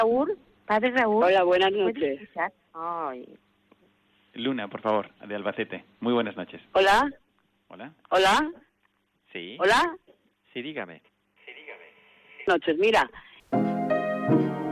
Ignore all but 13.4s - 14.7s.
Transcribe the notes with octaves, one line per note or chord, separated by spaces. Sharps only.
E3 G#3 C4 F5
D#5
D3 F#3 A#3 D#4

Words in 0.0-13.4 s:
Raúl, Padre Raúl. Hola, buenas ¿puedes noches. Ay, Luna, por favor, de Albacete. Muy buenas noches. Hola, Hola. hola, Sí. hola. Sí, dígame. Buenas noches. Mira,